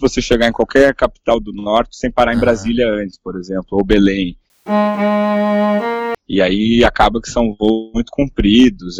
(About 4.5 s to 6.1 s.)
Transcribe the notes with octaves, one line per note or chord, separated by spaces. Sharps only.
G#3
G#3
A#3